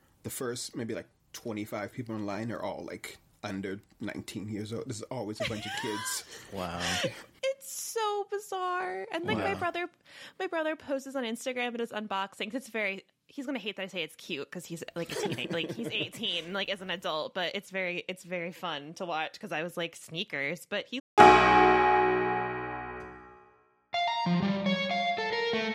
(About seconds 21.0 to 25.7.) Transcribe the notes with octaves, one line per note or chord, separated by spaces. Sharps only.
B1 F#4 G#4
F5
A#5
F3
G3
C#5
F5
A4
A#4
A3